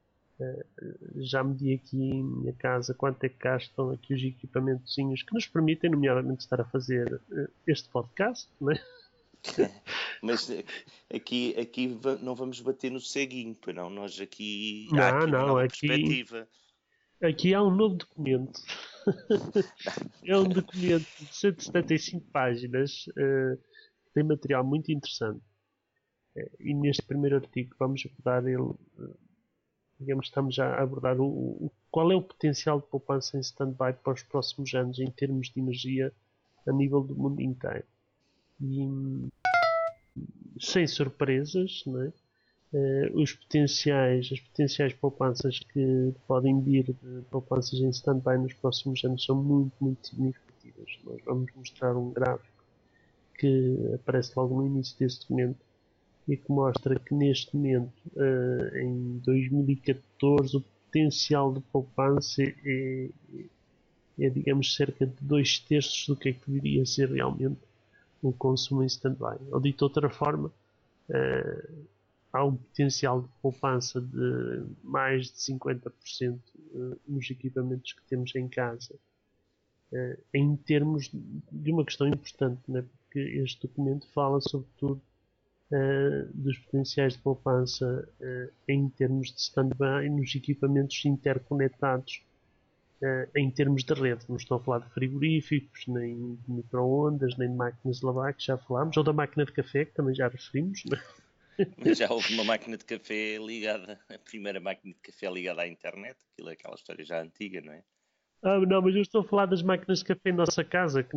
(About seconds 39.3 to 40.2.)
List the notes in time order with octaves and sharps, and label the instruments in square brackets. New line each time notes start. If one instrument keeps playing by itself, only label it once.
[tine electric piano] F#5
F5
E5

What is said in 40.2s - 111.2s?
sem surpresas, é? uh, os potenciais, as potenciais poupanças que podem vir de poupanças em stand-by nos próximos anos são muito, muito significativas. Nós vamos mostrar um gráfico que aparece logo no início deste documento e que mostra que neste momento, uh, em 2014, o potencial de poupança é, é, digamos, cerca de dois terços do que é que deveria ser realmente o consumo em stand-by. Ou dito de outra forma, uh, há um potencial de poupança de mais de 50% eh, nos equipamentos que temos em casa. Em termos de uma questão importante, né? porque este documento fala sobretudo uh, dos potenciais de poupança em termos de stand-by nos equipamentos interconectados Uh, em termos de rede. Não estou a falar de frigoríficos, nem de microondas, nem de máquinas de lavar, que já falámos, ou da máquina de café, que também já referimos. É? Mas já houve uma máquina de café ligada, a primeira máquina de café ligada à internet, aquilo é aquela história já antiga, não é? Ah, não, mas eu estou a falar das máquinas de café em nossa casa, que